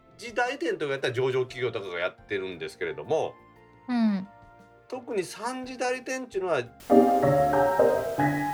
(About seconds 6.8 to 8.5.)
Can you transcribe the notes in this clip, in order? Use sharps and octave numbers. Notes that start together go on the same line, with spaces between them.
C4 D#4 G4 G#4 D5 F5
D2 C#5 F5 E6 A#6
F#5 G#5 A#5 E6 G6
A#4 C5 D#5
E5
D3 G#5 G#6 A#6 B6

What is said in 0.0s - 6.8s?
時代店とかやったら上場企業とかがやってるんですけれどもうん特に三次代理店っていうのは